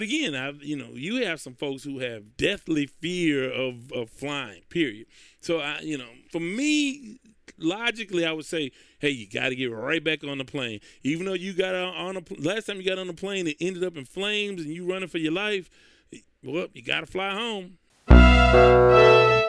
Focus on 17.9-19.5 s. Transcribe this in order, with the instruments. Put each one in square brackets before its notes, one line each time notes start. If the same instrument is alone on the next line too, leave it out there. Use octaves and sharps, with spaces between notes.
[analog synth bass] B1 [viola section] B3 E5 F5
[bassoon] B2
[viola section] A4 E5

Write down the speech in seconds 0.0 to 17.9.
again, I you know you have some folks who have deathly fear of, of flying. Period. So I you know for me, logically, I would say, hey, you got to get right back on the plane. Even though you got on a last time you got on the plane, it ended up in flames, and you running for your life. Well, you got to fly home.